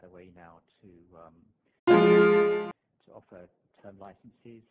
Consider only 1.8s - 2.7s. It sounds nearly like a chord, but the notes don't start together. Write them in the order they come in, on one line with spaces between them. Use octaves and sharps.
F4 G#3 F3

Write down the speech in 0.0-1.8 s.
away now to um,